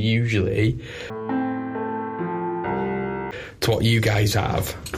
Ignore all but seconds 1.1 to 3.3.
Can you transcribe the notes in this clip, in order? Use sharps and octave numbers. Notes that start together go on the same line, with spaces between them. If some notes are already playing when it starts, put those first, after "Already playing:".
Already playing: A2
C4
A3
F3
C2